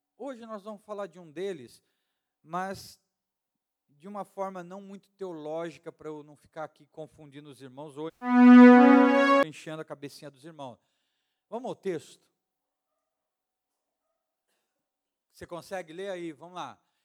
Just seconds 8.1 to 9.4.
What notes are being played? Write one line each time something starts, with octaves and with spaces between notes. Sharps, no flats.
B3
C#4
C#5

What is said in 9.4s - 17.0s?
enchendo a cabecinha dos irmãos. Vamos ao texto. Você consegue ler aí? Vamos lá.